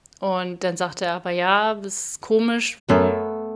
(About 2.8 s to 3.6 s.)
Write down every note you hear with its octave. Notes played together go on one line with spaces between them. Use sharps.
F#2 A3 B3